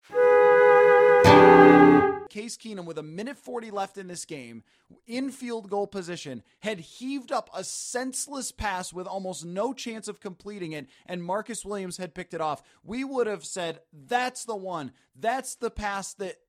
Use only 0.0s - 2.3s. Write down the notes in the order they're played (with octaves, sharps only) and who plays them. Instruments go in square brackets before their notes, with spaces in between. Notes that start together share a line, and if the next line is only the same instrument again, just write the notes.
[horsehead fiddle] G#4 [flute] B4
[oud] F2 C#3 D4 [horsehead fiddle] G4 G#4